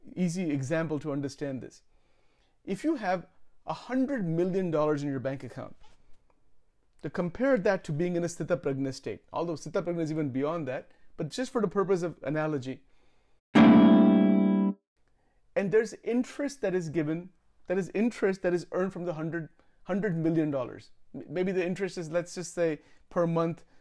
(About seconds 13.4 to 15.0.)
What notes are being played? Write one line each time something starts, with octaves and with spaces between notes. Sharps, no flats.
G3 A3 A#3 C4 D4 E4